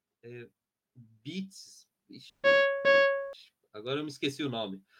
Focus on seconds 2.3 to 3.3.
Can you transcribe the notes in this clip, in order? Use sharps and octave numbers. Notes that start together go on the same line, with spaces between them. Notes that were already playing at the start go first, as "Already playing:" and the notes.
C#5
C#5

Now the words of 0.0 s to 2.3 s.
é, Bits,